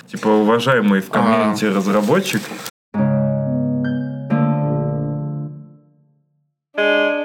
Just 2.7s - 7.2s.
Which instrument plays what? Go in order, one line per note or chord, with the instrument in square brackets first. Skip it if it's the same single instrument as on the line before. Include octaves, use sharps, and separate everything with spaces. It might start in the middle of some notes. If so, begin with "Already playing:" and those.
[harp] G#2 C#3
[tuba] B3
[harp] G6
[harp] D3 F3 A3 [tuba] A#3
[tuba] A#1
[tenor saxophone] G#3 [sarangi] D4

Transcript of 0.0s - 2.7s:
типа уважаемый в комьюнити разработчик.